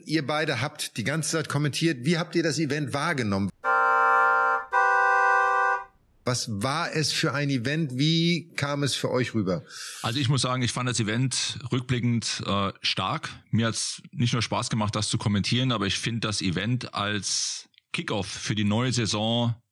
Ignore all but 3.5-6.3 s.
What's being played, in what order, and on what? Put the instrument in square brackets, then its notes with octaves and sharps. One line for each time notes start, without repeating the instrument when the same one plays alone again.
[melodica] C4 A#4 C5 D5
G4 B4 C5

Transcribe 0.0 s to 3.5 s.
Ihr beide habt die ganze Zeit kommentiert. Wie habt ihr das Event wahrgenommen?